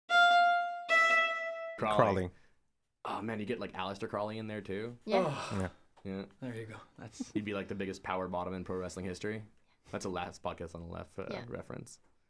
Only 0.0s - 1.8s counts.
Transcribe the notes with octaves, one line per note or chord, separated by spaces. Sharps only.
F5
E5